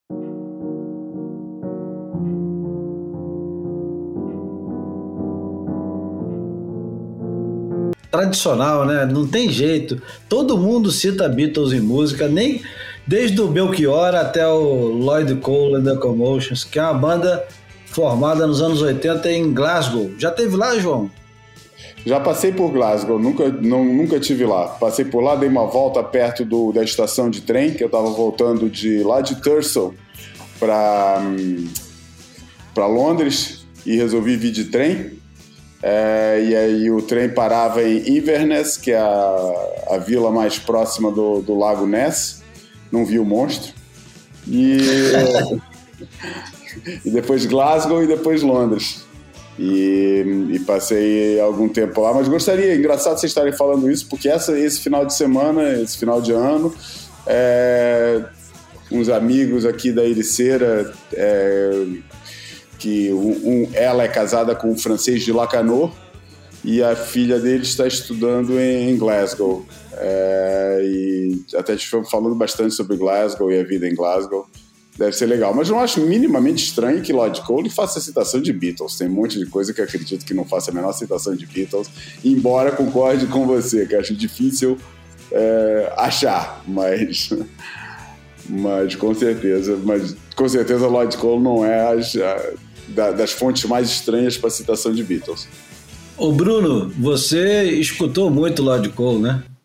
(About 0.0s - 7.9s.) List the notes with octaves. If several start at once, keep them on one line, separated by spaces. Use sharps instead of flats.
D#3 F#3 A#3
D#3 F#3 A#3
D#3 F#3 A#3
D#3 F#3 A#3
F2 D3 F3
F2 D3 F3
F2 D3 F3
F2 D3 F3
F#2 D#3 G3 B3
F#2 D#3 G3 B3
F#2 D#3 G3 B3
F#2 D#3 G3 B3
A#2 F3 A3
A#2 F3 A3
A#2 F3 A3
A#2 F3 A3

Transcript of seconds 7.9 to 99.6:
tradicional, né? Não tem jeito. Todo mundo cita Beatles em música, nem desde o Belchior até o Lloyd Cole and the Commotions, que é uma banda formada nos anos 80 em Glasgow. Já teve lá, João? Já passei por Glasgow, nunca, não, nunca tive lá. Passei por lá, dei uma volta perto do, da estação de trem, que eu estava voltando de lá de Thurston para hum, para Londres e resolvi vir de trem. É, e aí o trem parava em Inverness, que é a, a vila mais próxima do, do Lago Ness. Não vi o monstro. E, e depois Glasgow e depois Londres. E, e, passei algum tempo lá, mas gostaria, engraçado vocês estarem falando isso, porque essa, esse final de semana, esse final de ano, é, uns amigos aqui da Ericeira é, que um, ela é casada com um francês de Lacanau e a filha dele está estudando em Glasgow. É, e até estivemos falando bastante sobre Glasgow e a vida em Glasgow. Deve ser legal, mas não acho minimamente estranho que Lloyd Cole faça citação de Beatles. Tem um monte de coisa que acredito que não faça a menor citação de Beatles, embora concorde com você, que acho difícil é, achar, mas Mas com certeza, mas com certeza Lloyd Cole não é da, das fontes mais estranhas para citação de Beatles. Ô Bruno, você escutou muito Lloyd Cole, né?